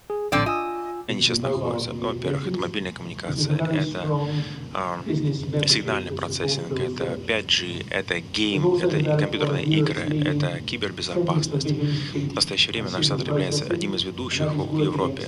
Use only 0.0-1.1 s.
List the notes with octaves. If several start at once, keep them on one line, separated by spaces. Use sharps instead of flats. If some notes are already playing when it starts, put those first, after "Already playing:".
G#4
A#1 A2 D3 C4 D5
F4 D#5 G#5 E6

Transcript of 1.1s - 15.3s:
они сейчас находятся? Ну, во-первых, это мобильная коммуникация, это э, сигнальный процессинг, это 5G, это гейм, это компьютерные игры, это кибербезопасность. В настоящее время наш центр является одним из ведущих в Европе